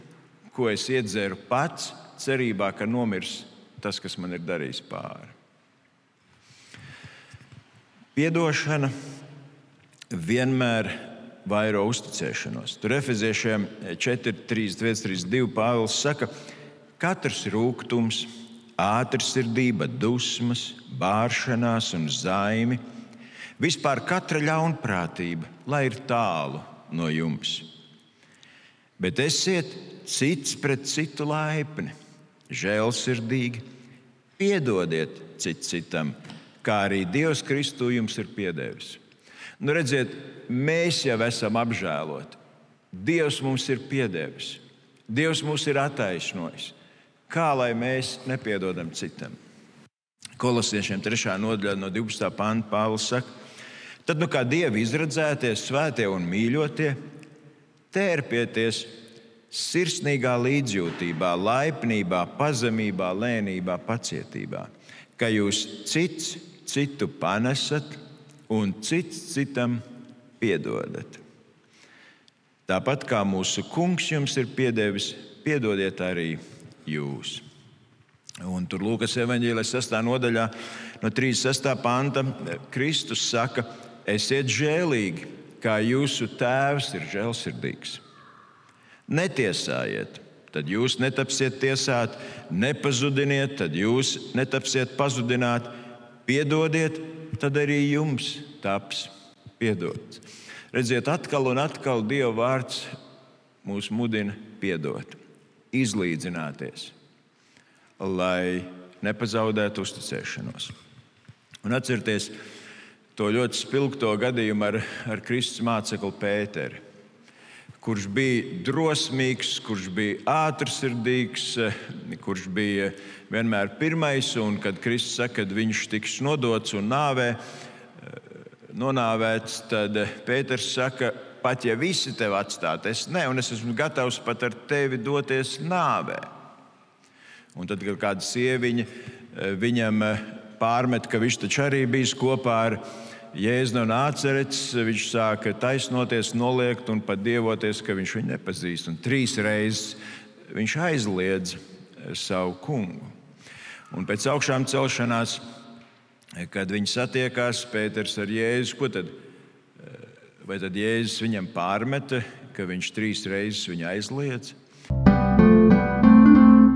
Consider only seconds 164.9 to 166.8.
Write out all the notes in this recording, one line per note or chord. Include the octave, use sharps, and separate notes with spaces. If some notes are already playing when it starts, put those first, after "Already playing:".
Already playing: C2
G3 B3
F3 A3
G3 B3
A3 C4
D4
A3 C4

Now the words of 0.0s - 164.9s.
ko es iedzeru pats, cerībā, ka nomirs tas, kas man ir darījis pāri. Piedošana vienmēr vairo uzticēšanos. Tur Efeziešiem 4, 3, 3, 2 Pāvils saka, ka katrs rūkums, ātrsirdība, dusmas, bāršanās un zaimi, vispār katra ļaunprātība, lai ir tālu no jums bet esiet cits pret citu laipni, žēlsirdīgi, piedodiet cits citam, kā arī Dievs Kristu jums ir piedevis. Nu, redziet, mēs jau esam apžēloti. Dievs mums ir piedevis, Dievs mūs ir attaisnojis. Kā lai mēs nepiedodam citam? Kolosiešiem 3. nodaļā no 12. panta Pāvils saka, tad nu kā dievi izredzētie, svētie un mīļotie, Tērpieties sirsnīgā līdzjūtībā, laipnībā, pazemībā, lēnībā, pacietībā, ka jūs cits citu panesat un cits citam piedodat. Tāpat kā mūsu kungs jums ir piedevis, piedodiet arī jūs. Un tur Lūkas evanģēlijas 6. nodaļā, no 36. panta, Kristus saka, esiet žēlīgi, kā jūsu tēvs ir žēlsirdīgs. Netiesājiet, tad jūs netapsiet tiesāt, nepazudiniet, tad jūs netapsiet pazudināt, piedodiet, tad arī jums taps piedots. Redziet, atkal un atkal Dieva vārds mūs mudina piedot, izlīdzināties, lai nepazaudētu uzticēšanos. Un atcerieties to ļoti spilgto gadījumu ar, ar Kristus mācekli Pēteri, kurš bija drosmīgs, kurš bija ātrsirdīgs, kurš bija vienmēr pirmais, un kad Kristus saka, ka viņš tiks nodots un nāvē, nonāvēts, tad Pēters saka, pat ja visi tevi atstātu, es ne, un es esmu gatavs pat ar tevi doties nāvē. Un tad, kad kāda sieviņa eh, viņam eh, pārmet, ka viņš taču arī bijis kopā ar Jēzu no Nācerets, viņš sāka taisnoties, noliegt un pat dievoties, ka viņš viņu nepazīst. Un trīs reizes viņš aizliedz eh, savu kungu. Un pēc augšām celšanās kad viņi satiekās, Pēters ar Jēzu, ko tad? Eh, vai tad Jēzus viņam pārmeta, ka viņš trīs reizes viņu aizliedz,